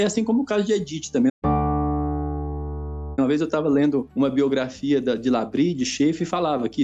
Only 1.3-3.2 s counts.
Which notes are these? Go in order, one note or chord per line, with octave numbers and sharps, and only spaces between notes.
D2 D5 D6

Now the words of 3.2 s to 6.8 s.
Uma vez eu estava lendo uma biografia da, de Labri, de Schaefer, e falava que